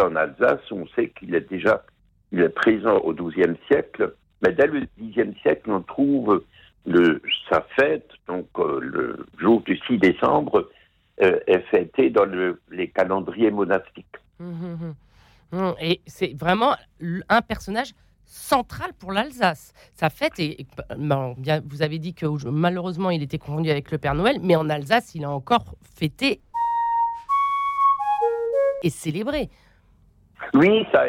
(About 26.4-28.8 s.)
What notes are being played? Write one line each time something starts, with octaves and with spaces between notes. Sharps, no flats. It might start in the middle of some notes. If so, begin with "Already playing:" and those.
A#5
C#6
C#6
G#5
A#4
C#5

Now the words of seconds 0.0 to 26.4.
en Alsace. On sait qu'il est déjà il est présent au XIIe siècle. Mais dès le Xe siècle, on trouve le, sa fête, donc euh, le jour du 6 décembre, euh, est fêté dans le- les calendriers monastiques. Mhm, mhm. Mhm. Et c'est vraiment un personnage central pour l'Alsace. Sa fête est. est- bon, bien, vous avez dit que malheureusement il était confondu avec le Père Noël, mais en Alsace il a encore fêté